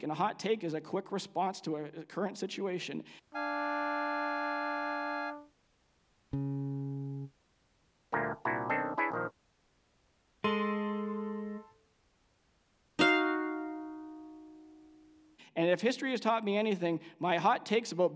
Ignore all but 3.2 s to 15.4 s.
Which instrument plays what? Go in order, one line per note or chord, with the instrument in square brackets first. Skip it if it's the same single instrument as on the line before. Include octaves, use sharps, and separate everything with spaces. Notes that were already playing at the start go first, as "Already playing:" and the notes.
[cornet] D4 [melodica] F5 G#5
[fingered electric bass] C#3
[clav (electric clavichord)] D2 G2 A#2 A3 A#3
C2 A#2 D4 E4 F#4
B1 D#3 C4 D4 A4 D#5
D4 E4 G#4 B4 C#5 E5
A#1 D#3 F3
[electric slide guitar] G#3 [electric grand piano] A4 C6 D#7
[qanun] D#4 F#4 F5